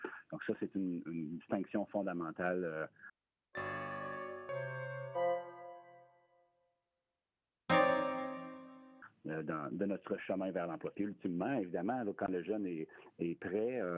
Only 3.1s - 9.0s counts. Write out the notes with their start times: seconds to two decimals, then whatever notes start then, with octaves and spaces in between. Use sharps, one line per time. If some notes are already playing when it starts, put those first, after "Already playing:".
3.55 G1 F#4 C#5 D5 A6
4.49 C3 C5 C#5
5.15 F3 B5
7.69 C4 D#4 C#5 D5